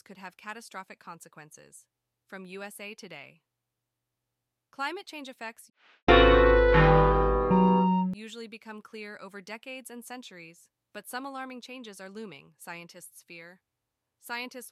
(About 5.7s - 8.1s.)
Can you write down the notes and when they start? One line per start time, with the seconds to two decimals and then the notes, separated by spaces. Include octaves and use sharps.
6.08 G#1 C#3 C4 F4 F#4 A4 B4
6.72 B2 D#3 G3
7.51 F#3 A#5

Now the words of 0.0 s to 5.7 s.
could have catastrophic consequences. From USA Today. Climate change effects